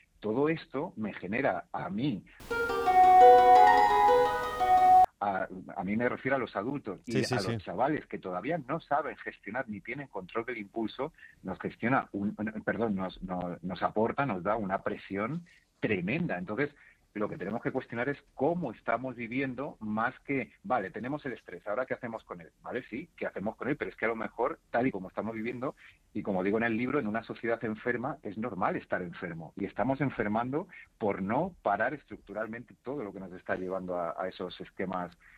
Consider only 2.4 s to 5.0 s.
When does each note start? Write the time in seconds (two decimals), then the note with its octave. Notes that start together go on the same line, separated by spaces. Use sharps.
2.50 A#4
2.69 G4
2.86 F#4
3.03 F#4
3.21 B4
3.38 F#4
3.55 G#4 B5
3.67 A#5
3.73 G#4 B5
3.90 G#4
4.08 B4
4.25 D#5
4.43 D#5
4.60 F#4
4.77 F#4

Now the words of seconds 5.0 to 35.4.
a, mí me refiero a los adultos y a los chavales que todavía no saben gestionar ni tienen control del impulso, nos gestiona, un, perdón, nos, nos, nos aporta, nos da una presión tremenda. Entonces, lo que tenemos que cuestionar es cómo estamos viviendo más que, vale, tenemos el estrés, ahora qué hacemos con él, vale, sí, qué hacemos con él, pero es que a lo mejor, tal y como estamos viviendo, y como digo en el libro, en una sociedad enferma es normal estar enfermo, y estamos enfermando por no parar estructuralmente todo lo que nos está llevando a esos esquemas